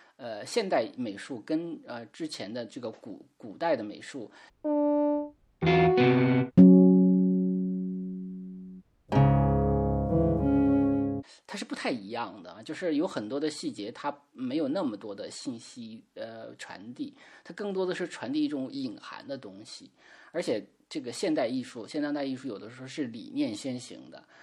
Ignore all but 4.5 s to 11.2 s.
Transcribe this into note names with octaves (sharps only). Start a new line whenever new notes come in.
D4
E2 F4 F#4
C3 B3
F#3 C#4
C#2 G#2 C#3
D2 E3
C#4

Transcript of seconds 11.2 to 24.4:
它是不太一样的，就是有很多的细节，它没有那么多的信息呃传递，它更多的是传递一种隐含的东西。而且这个现代艺术、现当代艺术有的时候是理念先行的